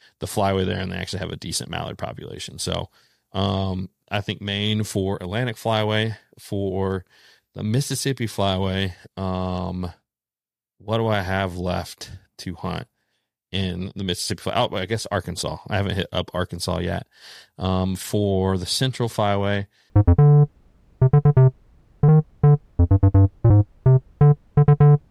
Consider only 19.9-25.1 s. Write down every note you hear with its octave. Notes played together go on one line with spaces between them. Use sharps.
G#2
F2
D3
C3
D3
D3
C3
D3
D#3
D3
F2
G2
G2
G2
A#2
G#2
C3
D3
D3
D3
D3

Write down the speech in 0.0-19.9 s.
the flyway there, and they actually have a decent mallard population. So, um, I think Maine for Atlantic Flyway for the Mississippi Flyway. Um, what do I have left to hunt in the Mississippi? Oh, I guess Arkansas. I haven't hit up Arkansas yet. Um, for the Central Flyway,